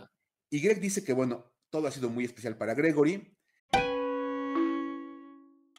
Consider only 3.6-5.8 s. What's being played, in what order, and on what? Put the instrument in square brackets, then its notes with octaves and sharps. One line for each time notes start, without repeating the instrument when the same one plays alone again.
[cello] C#4 [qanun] B4 G#5 [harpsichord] G5
[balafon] E4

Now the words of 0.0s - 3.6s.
Y Greg dice que, bueno, todo ha sido muy especial para Gregory,